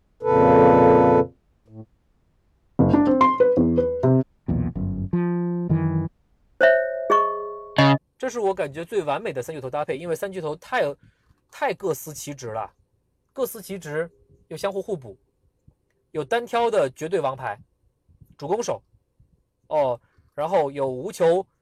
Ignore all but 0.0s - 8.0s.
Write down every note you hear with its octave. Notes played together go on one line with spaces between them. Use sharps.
F2 A#2 C#3 A4 B4
A2
F#1
D4
C4
C6
B4
E2
B4
C3
B1 E2 A#2
G1 F#2
F3
F#2 D#3 E3
C5 C#5 E5
G#4 D#5 C#6
C#3 D#5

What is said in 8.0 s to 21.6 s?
这是我感觉最完美的三巨头搭配。因为三巨头太太各司其职了，各司其职又相互互补，有单挑的绝对王牌主攻手，哦，然后有无球